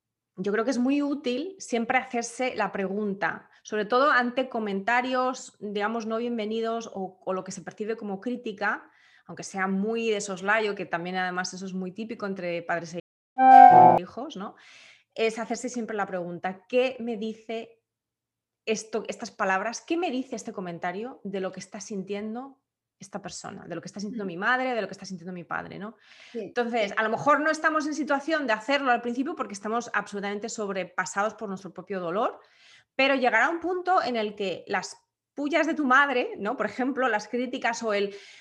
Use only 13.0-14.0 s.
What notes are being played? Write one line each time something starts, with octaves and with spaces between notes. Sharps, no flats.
C4 G5
F#5
B2 E3 F3